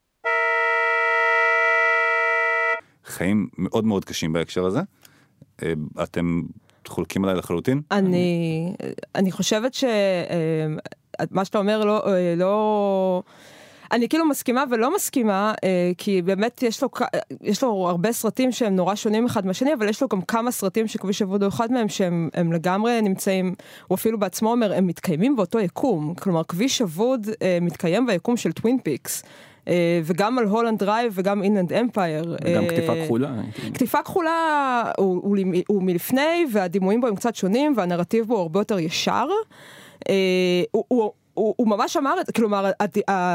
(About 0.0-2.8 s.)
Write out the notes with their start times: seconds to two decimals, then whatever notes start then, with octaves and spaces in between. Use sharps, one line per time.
0.25 A#4 E5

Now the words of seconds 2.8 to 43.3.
חיים מאוד מאוד קשים בהקשר הזה. אה, אתם חולקים עליי לחלוטין? אני אני חושבת שמה אה, שאתה אומר לא לא. אני כאילו מסכימה ולא מסכימה, אה, כי באמת יש לו, יש לו הרבה סרטים שהם נורא שונים אחד מהשני, אבל יש לו גם כמה סרטים שכביש אבוד הוא אחד מהם שהם לגמרי נמצאים, הוא אפילו בעצמו אומר, הם מתקיימים באותו יקום. כלומר, כביש אבוד אה, מתקיים ביקום של טווין פיקס. Uh, וגם מלהולנד דרייב וגם אינלנד אמפייר. וגם קטיפה כחולה. קטיפה כחולה הוא, הוא, הוא, מלפני והדימויים בו הם קצת שונים והנרטיב בו הרבה יותר ישר. הוא, הוא, הוא, הוא ממש אמר את זה, כלומר הד,